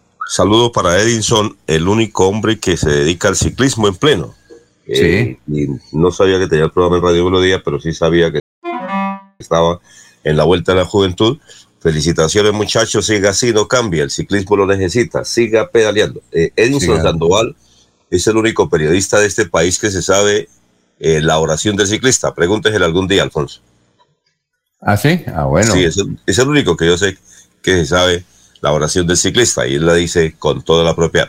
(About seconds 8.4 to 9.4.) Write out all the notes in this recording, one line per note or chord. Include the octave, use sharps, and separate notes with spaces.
F4
B3
F#3
G3